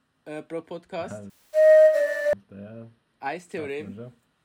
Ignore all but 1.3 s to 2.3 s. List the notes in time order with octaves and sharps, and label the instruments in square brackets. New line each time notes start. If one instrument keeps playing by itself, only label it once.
[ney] D#5
D5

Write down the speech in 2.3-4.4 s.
Alter, ja. Ein Theorem.